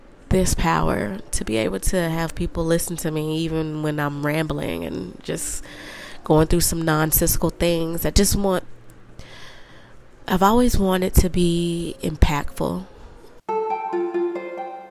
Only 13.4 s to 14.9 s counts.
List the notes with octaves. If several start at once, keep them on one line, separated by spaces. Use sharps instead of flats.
A4
G5
F4
F4
C5
G5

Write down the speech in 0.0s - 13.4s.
this power to be able to have people listen to me even when I'm rambling and just going through some nonsensical things. I just want I've always wanted to be impactful